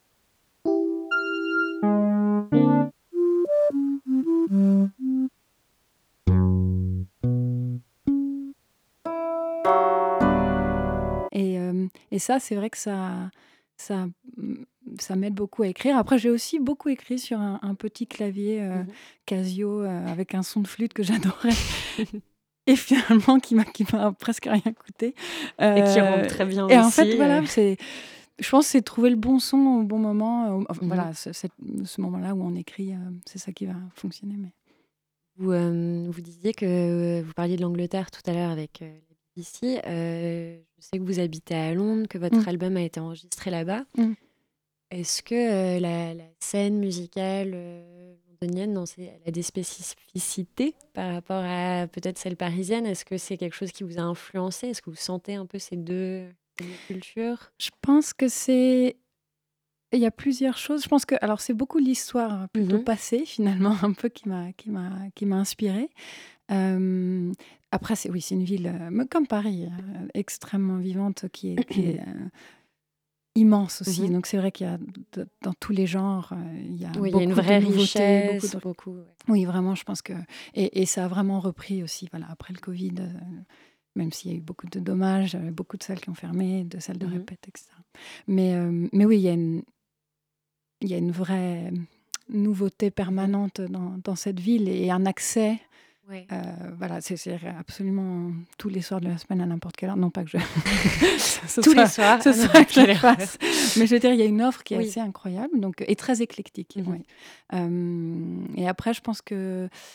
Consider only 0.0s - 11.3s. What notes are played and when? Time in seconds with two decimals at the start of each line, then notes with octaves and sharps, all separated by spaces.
0.65 E4 G4
1.11 F6
1.82 G#3
2.52 D3 A#3 C4 D4
3.14 F4
3.47 D5
3.72 C#4
4.07 C4
4.25 E4
4.49 G3
5.00 C4
6.27 F#2
7.23 B2
8.07 C#4
9.05 E4
9.65 F#3 G4 F5 C#6
10.20 D1 G3 B3 D4 B4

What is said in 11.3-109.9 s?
Et, et, ça, c'est vrai que ça, ça, ça m'aide beaucoup à écrire. Après, j'ai aussi beaucoup écrit sur un, petit clavier euh, mmh Casio euh, avec un son de flûte que j'adorais. et finalement, qui m'a, qui m'a presque rien coûté. et qui rend euh, très bien et aussi. en fait, voilà, c'est, je pense que c'est trouver le bon son au bon moment. Mmh voilà, ce, ce, moment-là où on écrit, c'est ça qui va fonctionner. Mais... Vous, vous disiez que vous parliez de l'Angleterre tout à l'heure avec ici. Euh, je sais que vous habitez à Londres, que votre mmh. album a été enregistré là-bas. Mmh. Est-ce que euh, la, scène musicale euh, londonienne, elle a des spécificités par rapport à peut-être celle parisienne? Est-ce que c'est quelque chose qui vous a influencé? Est-ce que vous sentez un peu ces deux, cultures? Je pense que c'est il y a plusieurs choses. Je pense que alors c'est beaucoup l'histoire hein, plutôt mmh passée finalement un peu qui m'a qui m'a qui m'a inspirée. Après, c'est oui, c'est une ville euh, comme Paris, euh, extrêmement vivante, qui est, euh, immense aussi. Mhm. Donc c'est vrai qu'il y a dans tous les genres, il y a, oui, il y a une vraie richesse, beaucoup. Oui, vraiment, je pense que et, ça a vraiment repris aussi. Voilà, après le Covid, même s'il y a eu beaucoup de dommages, beaucoup de salles qui ont fermé, de salles de mhm. répète, etc. Mais mais oui, il y a une il y a une vraie nouveauté permanente dans, dans cette ville et un accès euh, voilà, c'est absolument tous les soirs de la semaine à n'importe quelle heure. Non, pas que je. tous les soirs. Ce soir que je fasse. Mais je veux dire, il y a une offre qui est assez incroyable donc, et très éclectique. Mhm. Euh, et après, je pense que